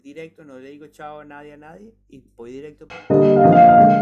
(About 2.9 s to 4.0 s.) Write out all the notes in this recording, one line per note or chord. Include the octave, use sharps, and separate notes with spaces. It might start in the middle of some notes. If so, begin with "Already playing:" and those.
D3 G3 A#3 D#5
F5
D3 F3 A#3 D#5
F5
D#5
F5
D3 G#3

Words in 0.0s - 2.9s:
directo, no le digo chao a nadie, a nadie y voy directo